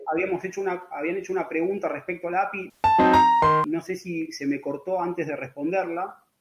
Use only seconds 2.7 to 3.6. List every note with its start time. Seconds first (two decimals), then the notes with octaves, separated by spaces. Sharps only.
2.84 A5
2.98 F#3 C4 D#4
3.13 A#5
3.42 D#3 C6